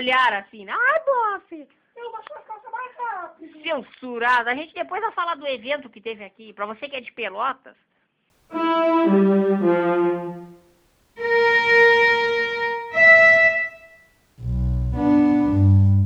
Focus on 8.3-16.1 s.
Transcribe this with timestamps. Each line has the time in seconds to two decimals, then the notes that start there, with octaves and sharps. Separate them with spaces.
8.54 E4
9.09 G3
9.63 F3
11.20 A#4
12.93 E5
14.40 B1
14.96 B3 D4
15.51 G2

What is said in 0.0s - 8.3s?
olhar assim. Ai, bofe. Eu baixo as calças mais rápido. Censurado. A gente depois vai falar do evento que teve aqui. Pra você que é de Pelotas,